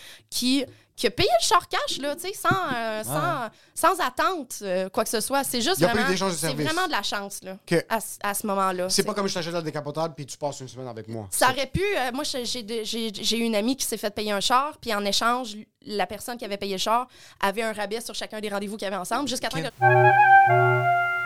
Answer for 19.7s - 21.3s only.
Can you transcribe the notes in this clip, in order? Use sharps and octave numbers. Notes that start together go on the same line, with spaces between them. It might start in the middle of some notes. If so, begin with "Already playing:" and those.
B2 G5
G#5
G5
G#5
G5
G#5
G5
B2 F5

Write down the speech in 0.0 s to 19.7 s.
qui, qui a payé le char cash, là, tu sais, sans, euh, sans, sans attente, euh, quoi que ce soit. C'est juste vraiment... C'est vraiment de la chance, là, à, ce- à ce moment-là. C'est pas comme je t'achète la décapotable puis tu passes une semaine avec moi. Ça aurait pu. euh, moi, j'ai- une amie qui s'est fait payer un char, puis en échange, la personne qui avait payé le char avait un rabais sur chacun des rendez-vous qu'il y avait ensemble, jusqu'à temps que le